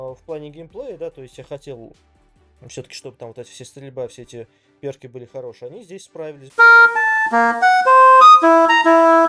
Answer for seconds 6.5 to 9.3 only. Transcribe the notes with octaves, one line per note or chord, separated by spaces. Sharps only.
A#4
A5
A#3
F#5
C5
D#6
E4
A#5
E4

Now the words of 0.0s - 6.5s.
в плане геймплея, да, то есть я хотел все-таки, чтобы там вот эти все стрельба, все эти перки были хорошие. Они здесь справились